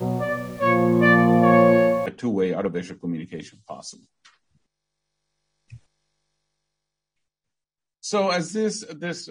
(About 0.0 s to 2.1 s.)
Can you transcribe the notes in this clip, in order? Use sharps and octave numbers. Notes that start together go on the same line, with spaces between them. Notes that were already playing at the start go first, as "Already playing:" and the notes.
Already playing: B2 F#3
D5
A#2 F3 C#5
D5
C#5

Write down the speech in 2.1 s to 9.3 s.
a two-way audiovisual communication possible. So as this this